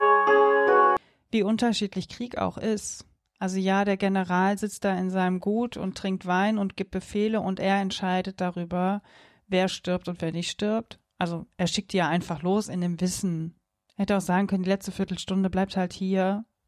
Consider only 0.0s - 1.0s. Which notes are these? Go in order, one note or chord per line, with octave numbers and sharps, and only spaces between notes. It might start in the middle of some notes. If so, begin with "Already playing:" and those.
Already playing: G#3 G#4 C#5
C#4 G#4
G#3 F#4 B4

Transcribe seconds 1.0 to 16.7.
wie unterschiedlich Krieg auch ist. Also ja, der General sitzt da in seinem Gut und trinkt Wein und gibt Befehle und er entscheidet darüber, wer stirbt und wer nicht stirbt. Also er schickt die ja einfach los in dem Wissen. Er hätte auch sagen können, die letzte Viertelstunde bleibt halt hier.